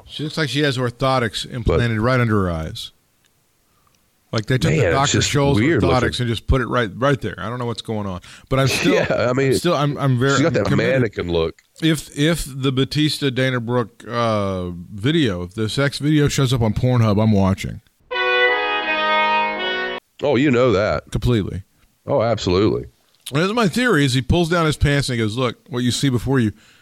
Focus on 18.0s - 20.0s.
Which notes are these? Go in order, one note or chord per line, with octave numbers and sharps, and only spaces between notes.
B2 B3 F#4 B4
D#4 G#4
G#2 D#3 G#3 D#4
C#3 F#3 B3 F#4